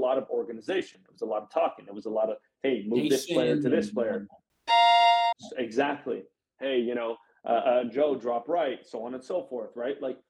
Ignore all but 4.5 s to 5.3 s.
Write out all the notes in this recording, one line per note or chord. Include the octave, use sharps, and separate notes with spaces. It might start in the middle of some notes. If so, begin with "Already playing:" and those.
F5 A#5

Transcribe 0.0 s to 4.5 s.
lot of organization. It was a lot of talking. It was a lot of hey move this player to this player.